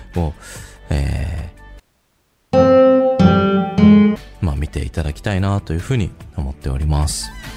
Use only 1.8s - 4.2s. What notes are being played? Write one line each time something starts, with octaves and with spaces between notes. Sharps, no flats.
C4
G3
G#3